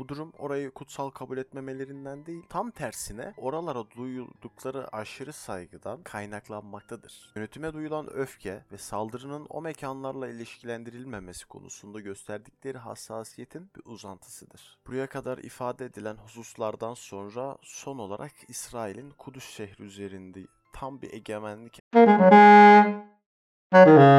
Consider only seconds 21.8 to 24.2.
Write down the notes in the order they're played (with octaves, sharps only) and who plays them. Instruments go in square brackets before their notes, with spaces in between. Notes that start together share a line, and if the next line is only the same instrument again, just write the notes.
[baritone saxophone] A#3
G#3
F#3
G#3
F#3
D#3
C#3